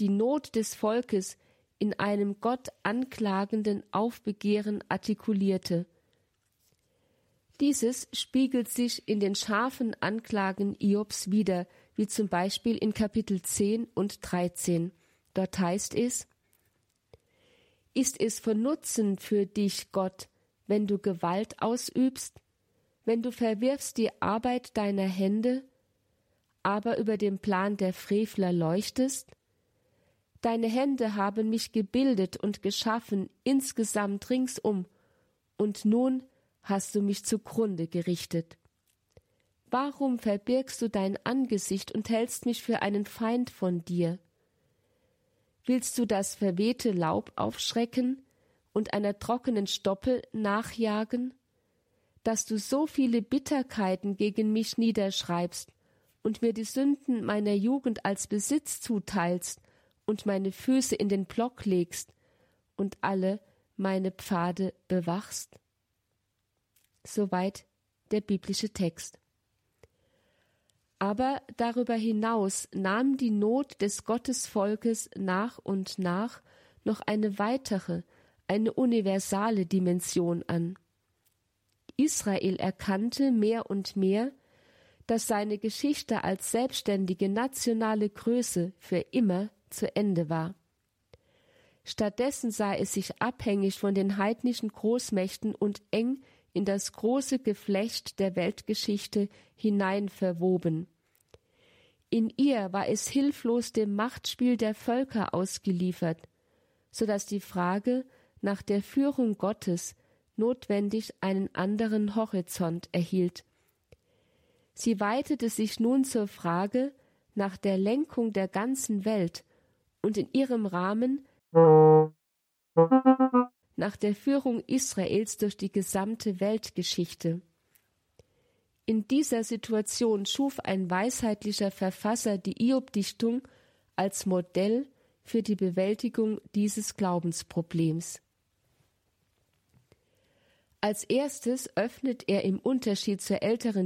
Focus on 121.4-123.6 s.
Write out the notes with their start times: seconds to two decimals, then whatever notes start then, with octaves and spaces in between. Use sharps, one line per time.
121.55 E3
121.66 D#3
122.77 E3
122.91 C4
123.06 C4
123.20 C4
123.34 B3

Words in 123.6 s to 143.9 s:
nach der Führung Israels durch die gesamte Weltgeschichte. In dieser Situation schuf ein weisheitlicher Verfasser die Iob-Dichtung als Modell für die Bewältigung dieses Glaubensproblems. Als erstes öffnet er im Unterschied zur älteren